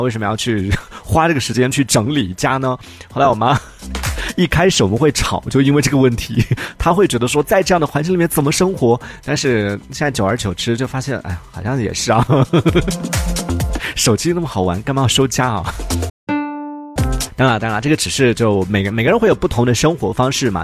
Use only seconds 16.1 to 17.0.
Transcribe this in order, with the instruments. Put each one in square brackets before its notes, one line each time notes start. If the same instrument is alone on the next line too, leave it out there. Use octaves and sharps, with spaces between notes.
[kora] D4